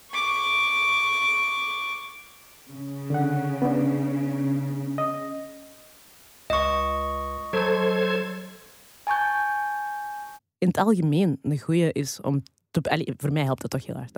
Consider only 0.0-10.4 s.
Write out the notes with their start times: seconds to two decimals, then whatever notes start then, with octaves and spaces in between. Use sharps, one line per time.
0.13 C#6 D6
2.70 C#3
3.10 D3 F#5
3.62 B3 D4
4.98 D#5
6.50 C#2 D#5 C#6
7.53 F#3 A4 C5 G#6
9.07 G#5 A5 C#6 G6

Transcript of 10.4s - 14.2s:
in het algemeen een goede is om te... voor mij helpt dat toch heel hard.